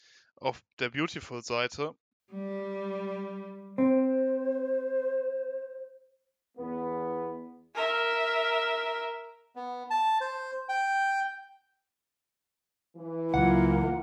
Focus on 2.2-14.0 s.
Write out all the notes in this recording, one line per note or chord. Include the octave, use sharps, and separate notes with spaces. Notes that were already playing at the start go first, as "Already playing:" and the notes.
G3
C4 C5
E2 B3
A#4 E5
B3
A5
C5
G5
E3
C#2 F#3 A#3 F4 F#5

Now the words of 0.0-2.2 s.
auf der Beautiful-Seite.